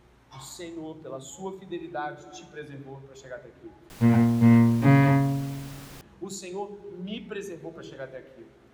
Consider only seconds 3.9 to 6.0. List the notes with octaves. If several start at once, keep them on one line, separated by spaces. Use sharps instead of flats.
A#2
A#2
C#3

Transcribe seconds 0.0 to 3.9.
O Senhor, pela sua fidelidade, te preservou para chegar até aqui.